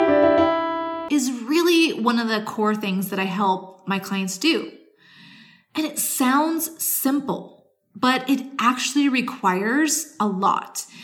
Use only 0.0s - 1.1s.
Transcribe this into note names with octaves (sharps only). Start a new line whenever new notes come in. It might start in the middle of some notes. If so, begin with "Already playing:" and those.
Already playing: E4 F#4 G4
D4
E4
E4